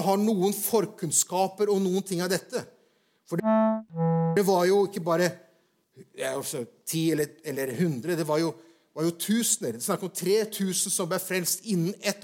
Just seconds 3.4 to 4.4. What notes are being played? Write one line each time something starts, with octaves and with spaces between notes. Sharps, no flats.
A3
E3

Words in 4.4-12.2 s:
det var jo ikke bare altså, ti eller, eller hundre. Det var jo var jo tusener. Det er snakk om 3000 som ble frelst innen ett